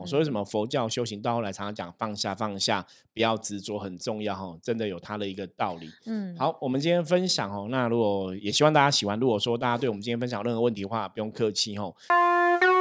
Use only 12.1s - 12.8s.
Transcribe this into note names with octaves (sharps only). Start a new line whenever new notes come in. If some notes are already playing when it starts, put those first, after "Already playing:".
Already playing: F4
F#4